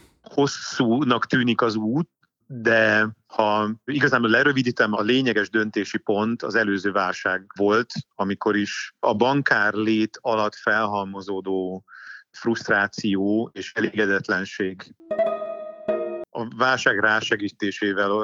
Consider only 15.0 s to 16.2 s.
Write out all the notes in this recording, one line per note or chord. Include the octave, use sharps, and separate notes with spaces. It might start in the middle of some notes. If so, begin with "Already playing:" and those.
Already playing: E4
D#5
E5
D#5
F4 A#4 D#5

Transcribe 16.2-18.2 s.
a válság rásegítésével